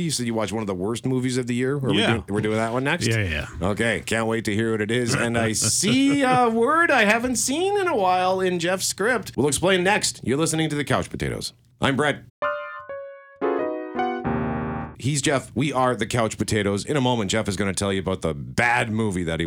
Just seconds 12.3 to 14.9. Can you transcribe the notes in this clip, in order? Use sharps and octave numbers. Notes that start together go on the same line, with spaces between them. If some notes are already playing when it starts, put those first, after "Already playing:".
D5 C6 D#6 F6 F#6
C#5
C#4 F4 F#4 G#4 A4 B4
D#4 F#4 B4 D#5
B3 F4 G4 F#5
A#1 D#2 C3 A#3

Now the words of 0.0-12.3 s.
You said you watched one of the worst movies of the year. Are we Yeah. doing, we're doing that one next. Yeah, yeah. Okay, can't wait to hear what it is. And I see a word I haven't seen in a while in Jeff's script. We'll explain next. You're listening to the Couch Potatoes. I'm Brett.